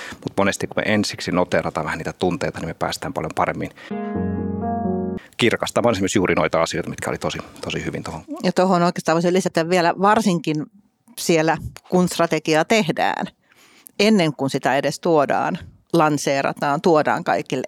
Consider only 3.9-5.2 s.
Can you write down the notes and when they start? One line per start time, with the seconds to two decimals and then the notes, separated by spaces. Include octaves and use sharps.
3.91 G#3 A#3
4.15 F#2
4.38 F#2
4.61 A#3
4.84 F#3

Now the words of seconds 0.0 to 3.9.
Mutta monesti kun me ensiksi noterataan vähän niitä tunteita, niin me päästään paljon paremmin